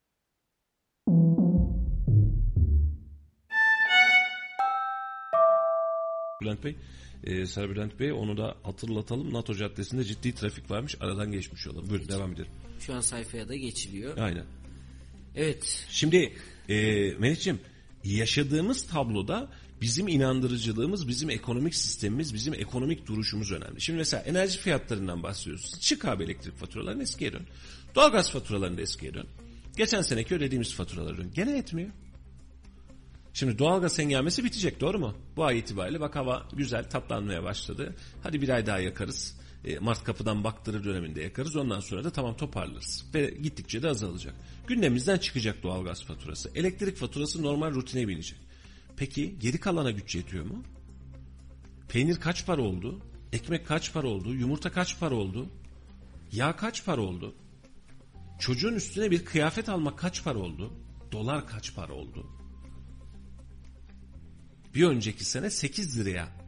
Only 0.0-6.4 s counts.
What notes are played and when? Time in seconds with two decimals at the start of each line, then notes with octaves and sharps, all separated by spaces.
1.07 E3
1.38 F3
1.58 A1
1.87 E1
2.08 G#2
2.23 D#1
2.56 D2
3.52 A5
3.88 F#5
4.59 G5 E6
5.33 E5 D6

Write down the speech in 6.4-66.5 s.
Bülent Bey. Ee, Ser Bülent Bey onu da hatırlatalım. NATO caddesinde ciddi trafik varmış aradan geçmiş olalım. Buyurun devam edelim. Şu an sayfaya da geçiliyor. Aynen. Evet. Şimdi e, Melih'ciğim yaşadığımız tabloda bizim inandırıcılığımız, bizim ekonomik sistemimiz, bizim ekonomik duruşumuz önemli. Şimdi mesela enerji fiyatlarından bahsediyoruz. Çık abi elektrik faturalarını eskiye dön. Doğalgaz faturalarını eskiye dön. Geçen seneki ödediğimiz faturaları dön. Gene etmiyor. Şimdi doğalgaz hengamesi bitecek doğru mu? Bu ay itibariyle bak hava güzel tatlanmaya başladı. Hadi bir ay daha yakarız. E, Mart kapıdan baktırır döneminde yakarız. Ondan sonra da tamam toparlarız. Ve gittikçe de azalacak. Gündemimizden çıkacak doğalgaz faturası. Elektrik faturası normal rutine binecek. Peki geri kalana güç yetiyor mu? Peynir kaç para oldu? Ekmek kaç para oldu? Yumurta kaç para oldu? Yağ kaç para oldu? Çocuğun üstüne bir kıyafet almak kaç para oldu? Dolar kaç para oldu? Bir önceki sene 8 liraya